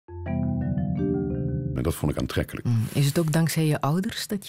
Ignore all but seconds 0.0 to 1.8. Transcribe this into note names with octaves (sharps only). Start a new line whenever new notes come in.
F2
C3 E3 G3 B3
D#2
D3 F#3
F3
A#3 D4 G4
D2
C3 D#3
D#2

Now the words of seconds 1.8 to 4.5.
En dat vond ik aantrekkelijk. Mm. Is het ook dankzij je ouders dat